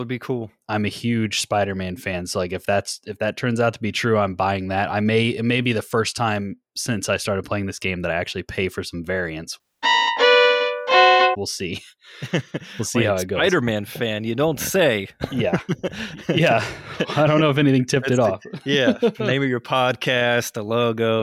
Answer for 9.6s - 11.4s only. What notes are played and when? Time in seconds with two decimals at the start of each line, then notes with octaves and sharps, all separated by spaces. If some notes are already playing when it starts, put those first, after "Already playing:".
9.83 A#5 B5
10.19 B4 D5
10.87 F#4 C5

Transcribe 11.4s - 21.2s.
We'll see. We'll see how it goes. Spider-Man fan, you don't say. Yeah. Yeah. I don't know if anything tipped it That's off. yeah, name of your podcast, the logo,